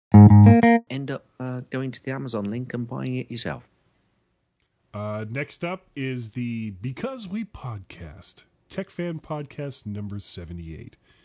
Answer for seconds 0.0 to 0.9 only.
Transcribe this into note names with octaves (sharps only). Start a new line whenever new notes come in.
G#2
G#2
A#3
A#3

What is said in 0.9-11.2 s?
end up uh, going to the Amazon link and buying it yourself. Uh, next up is the Because We Podcast, Tech Fan Podcast number 78.